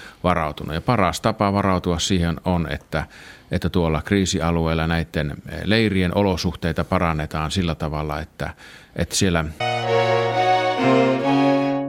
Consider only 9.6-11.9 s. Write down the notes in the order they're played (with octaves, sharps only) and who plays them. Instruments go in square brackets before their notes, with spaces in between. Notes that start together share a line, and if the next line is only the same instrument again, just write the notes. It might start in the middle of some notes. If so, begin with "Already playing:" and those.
Already playing: [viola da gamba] A#2 [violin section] D#5 F#5
[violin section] F#4 A#4 C#5
D#4 F#4 C#5 F#5
[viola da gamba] C3 [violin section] A#3 F4 C5
[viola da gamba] C#3 [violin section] F#4 C#5 G#5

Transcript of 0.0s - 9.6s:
varautunut. Ja paras tapa varautua siihen on, että, että tuolla kriisialueella näiden leirien olosuhteita parannetaan sillä tavalla, että, että siellä